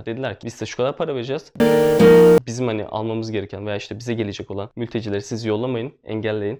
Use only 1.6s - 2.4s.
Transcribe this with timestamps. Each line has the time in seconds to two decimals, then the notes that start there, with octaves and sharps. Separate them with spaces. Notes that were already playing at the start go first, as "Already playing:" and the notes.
Already playing: D#3 A#3 D4 A4 D5
1.99 F3 A#3 D#4 A#4